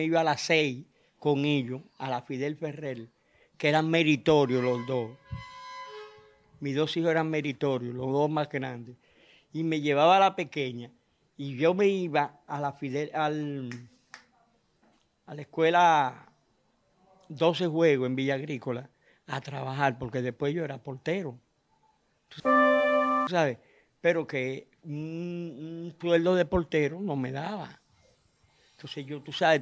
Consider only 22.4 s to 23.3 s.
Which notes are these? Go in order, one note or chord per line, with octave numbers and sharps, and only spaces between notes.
C4 D5
C4